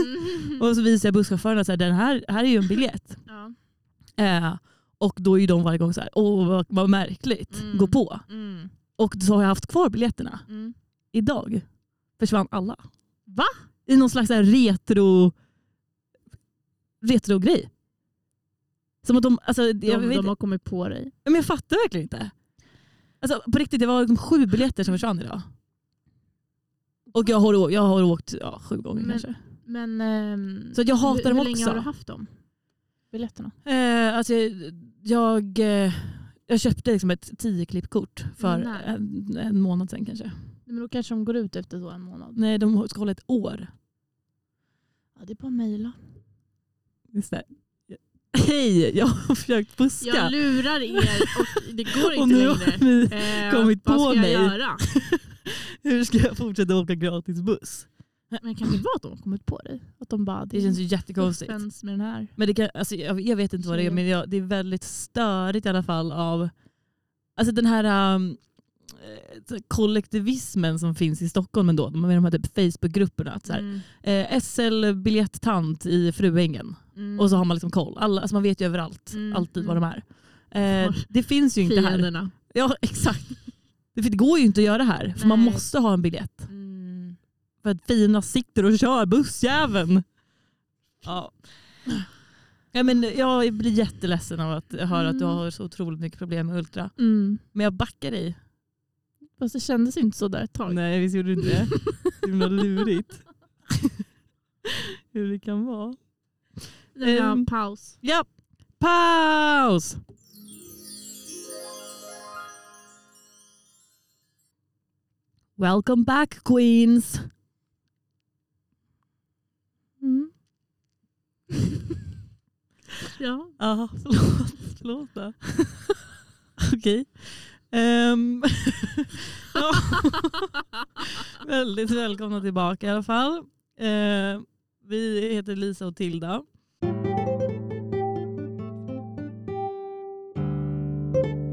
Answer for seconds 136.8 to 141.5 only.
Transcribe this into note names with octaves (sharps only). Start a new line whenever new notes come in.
A2 G3 F4
G4
A4
C5
C5
A4
A4
G4
F4
D4
A3
C4
D4
G4
D2 D3 G3
C5
A4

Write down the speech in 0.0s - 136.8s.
Mm. Och så visade jag busschauffören att den här, här är ju en biljett. Ja. Eh, och då är de varje gång så här, åh vad, vad märkligt, Mm. gå på. Mm. Och så har jag haft kvar biljetterna. Mm. Idag försvann alla. Va? I någon slags retro retro-grej. Som att de, alltså, jag, De, vet, de har kommit på dig. men jag fattar verkligen inte. Alltså, på riktigt, det var liksom sju biljetter som försvann idag. Och jag har, jag har åkt ja, sju gånger Men- kanske. Men ehm, Så jag hatar hur, dem hur länge också. har du haft dem? Biljetterna? Eh, alltså, jag, eh, jag köpte liksom ett tio klippkort för När? en, en månad sedan kanske. Men då kanske de går ut efter så en månad. Nej, de ska hålla ett år. Ja, det är bara att mejla. Just det. Hej, jag har försökt fuska. Jag lurar er och det går inte och nu längre. har ni, Eh, kommit vad på ska jag mig. göra? hur ska jag fortsätta åka gratis buss? Men kan det vara att de har kommit på dig? Att de bara, Det känns ju jättekonstigt. Med den här. Men det kan, alltså, jag, jag vet inte vad det är, men jag, det är väldigt störigt i alla fall av alltså den här um, eh, kollektivismen som finns i Stockholm ändå. Med de här typ Facebookgrupperna. Här, Mm. eh, SL-biljettant i Fruängen. Mm. Och så har man liksom koll. Alla, alltså man vet ju överallt Mm, alltid vad mm. de är. Eh, det finns ju inte här. Fienderna. Ja exakt. Det, det går ju inte att göra här. För man Nej. måste ha en biljett. Mm. För att fina sitter och kör bussjäveln. Ja. Ja, men jag blir jätteledsen av att höra att du Mm. har så otroligt mycket problem med Ultra. Mm. Men jag backar dig. Fast det kändes inte så där ett tag. Nej visst gjorde du inte det? Det himla lurigt. Hur det kan vara. Det vill ha Ehm. paus. Ja, paus! Welcome back queens. Mm. Ja. Ja, förlåt. förlåt då. Okej. Ja. Väldigt välkomna tillbaka i alla fall. Ehm, vi heter Lisa och Tilda